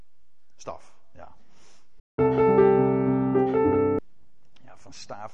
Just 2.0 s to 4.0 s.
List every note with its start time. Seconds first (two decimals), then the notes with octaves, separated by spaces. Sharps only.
2.18 C2 A4
2.38 A4
2.47 G3
2.58 G4
2.77 C3
3.06 C3
3.35 C4 G4
3.54 A4
3.64 G2
3.73 A4